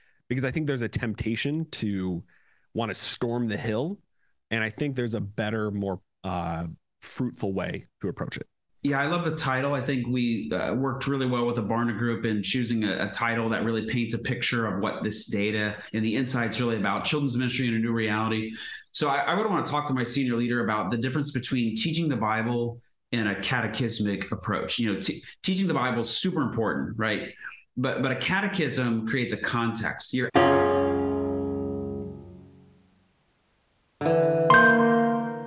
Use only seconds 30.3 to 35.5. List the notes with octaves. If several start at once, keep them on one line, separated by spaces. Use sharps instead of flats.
C#2 F#2 C#4 F4
D3 E3
A#3 C6 G6